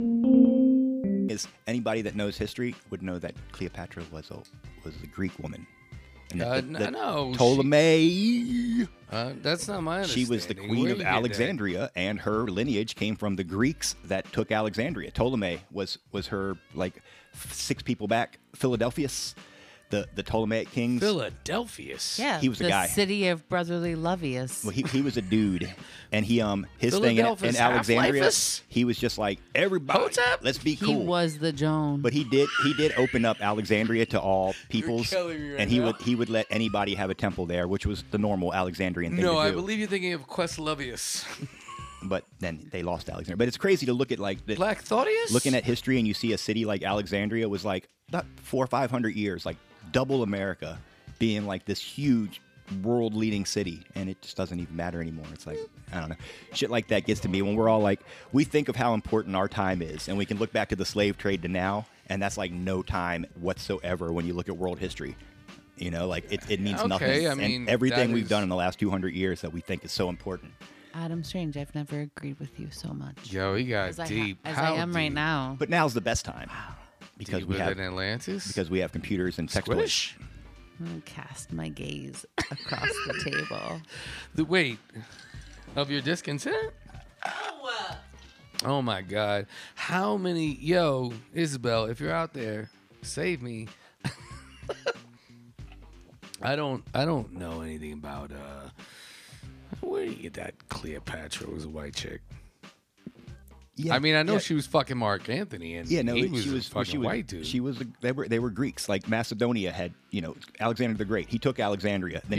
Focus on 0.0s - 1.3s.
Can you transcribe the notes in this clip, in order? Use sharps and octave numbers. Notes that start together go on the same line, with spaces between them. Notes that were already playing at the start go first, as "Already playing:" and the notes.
Already playing: A#3
C4
A#3
C4
G3